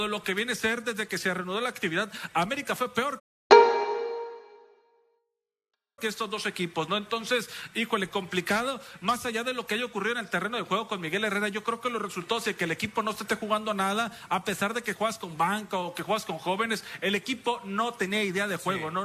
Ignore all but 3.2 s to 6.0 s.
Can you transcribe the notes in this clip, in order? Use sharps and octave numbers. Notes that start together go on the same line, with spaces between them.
G#4 A#4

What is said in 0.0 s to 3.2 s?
de lo que viene a ser desde que se reanudó la actividad, América fue peor